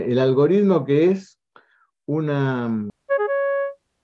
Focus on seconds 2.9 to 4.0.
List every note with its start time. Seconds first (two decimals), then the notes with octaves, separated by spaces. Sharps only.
3.10 C#5
3.19 G#4
3.28 C#5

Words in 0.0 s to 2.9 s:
el algoritmo que es una...